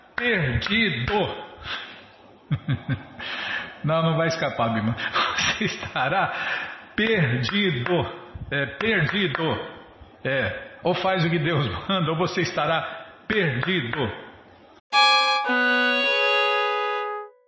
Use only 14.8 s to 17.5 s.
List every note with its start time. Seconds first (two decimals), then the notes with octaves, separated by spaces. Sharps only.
14.93 C5 G#5 D6
15.46 B3 C#5 F#6
16.06 G#4 B4